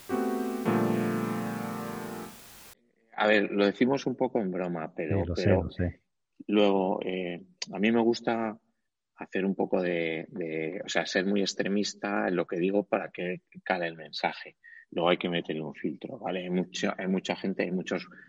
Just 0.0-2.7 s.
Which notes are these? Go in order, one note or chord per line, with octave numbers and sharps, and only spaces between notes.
A3 B3 C4 F#4 G4
A#2 D3 F3 G3 A3 B3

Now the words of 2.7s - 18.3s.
A ver, lo decimos un poco en broma, pero, pero luego a mí me gusta hacer un poco de, de, o sea, ser muy extremista en lo que digo para que cale el mensaje luego hay que meterle un filtro, ¿vale? Hay mucha, hay mucha gente, hay muchos